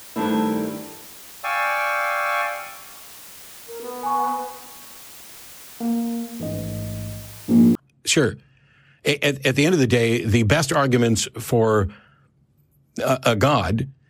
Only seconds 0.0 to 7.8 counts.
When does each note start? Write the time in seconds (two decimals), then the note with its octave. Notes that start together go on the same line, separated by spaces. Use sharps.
0.16 G2 D#3 A3 C4 D4 E4
1.44 D5 F5 G5 G#5 C#6 E6
3.68 A#4
3.82 B3
4.03 G#5 C#6
5.80 A#3
6.40 A1 G#2 D#5
7.49 A#1 G#2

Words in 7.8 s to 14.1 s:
Sure. At, at the end of the day, the best arguments for a, a God